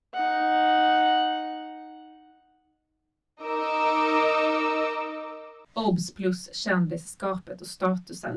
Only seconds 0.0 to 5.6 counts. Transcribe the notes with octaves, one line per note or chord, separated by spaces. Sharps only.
D#4 F#5
D#4 A#4 D#5 D6 E6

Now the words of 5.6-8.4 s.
Obs plus kändisskapet och statusen.